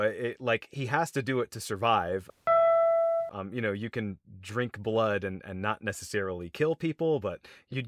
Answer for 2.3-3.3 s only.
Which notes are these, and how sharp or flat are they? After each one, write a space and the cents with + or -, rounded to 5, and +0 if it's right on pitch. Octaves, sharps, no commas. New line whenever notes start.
E5 +15